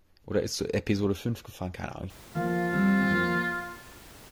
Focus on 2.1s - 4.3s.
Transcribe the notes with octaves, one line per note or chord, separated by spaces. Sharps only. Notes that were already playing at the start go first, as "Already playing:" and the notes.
F3 A#3 F4
G3 C4
C4
F3 A#3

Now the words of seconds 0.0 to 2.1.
Oder ist zu Episode 5 gefahren? Keine Ahnung.